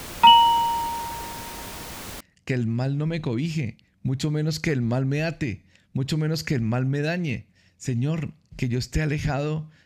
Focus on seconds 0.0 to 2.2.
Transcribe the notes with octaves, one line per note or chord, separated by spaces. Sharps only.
A#5 F#7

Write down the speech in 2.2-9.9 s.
que el mal no me cobije, mucho menos que el mal me ate, mucho menos que el mal me dañe. Señor, que yo esté alejado